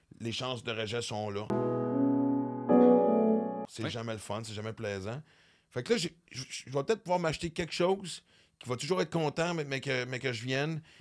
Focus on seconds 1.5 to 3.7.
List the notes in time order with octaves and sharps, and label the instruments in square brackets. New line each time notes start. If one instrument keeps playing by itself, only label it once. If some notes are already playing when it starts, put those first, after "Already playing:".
Already playing: [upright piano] B2 G#3 B3 E4
[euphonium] C#4
[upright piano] F#3 C#4 G#4 D5 [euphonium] B3
[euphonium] A3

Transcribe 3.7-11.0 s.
C'est Oui. jamais le fun, c'est jamais plaisant. Fait que là, je vais peut-être pouvoir m'acheter quelque chose qui va toujours être content, mais, mais que, mais que je vienne,